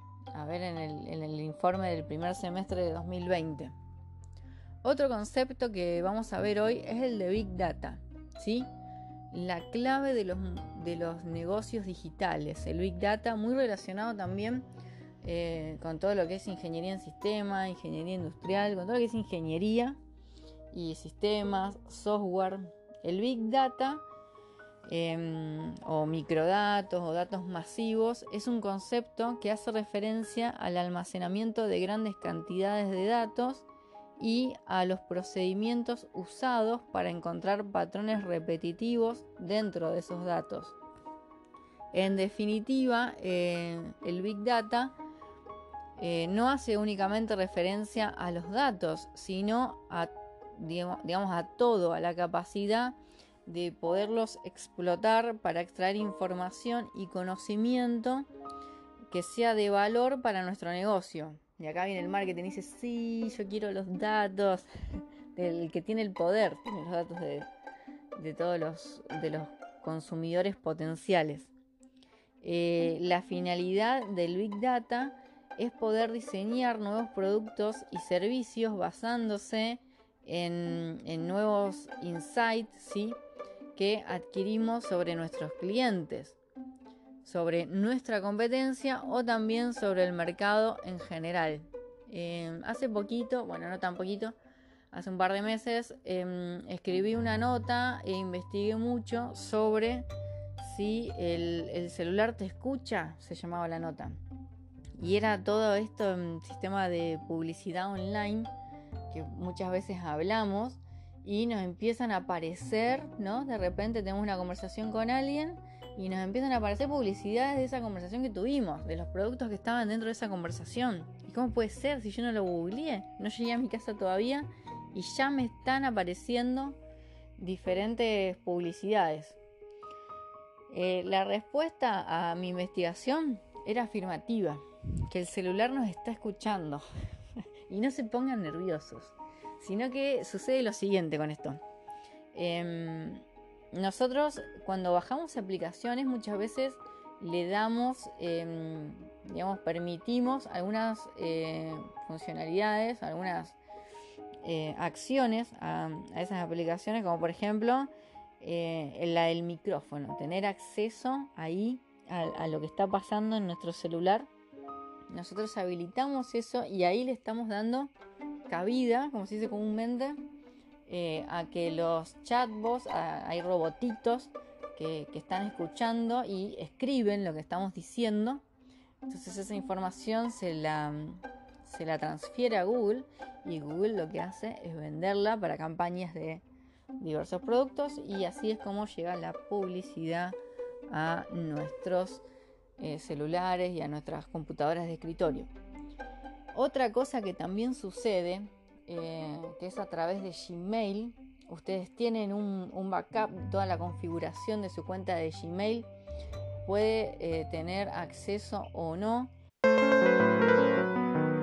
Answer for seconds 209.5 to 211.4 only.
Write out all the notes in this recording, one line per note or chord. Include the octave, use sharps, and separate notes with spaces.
A3 C5
C#4 C5
C5
F#3 B4
A2 B4
A3 A#4
B4
C#4
F#3
B3
D#3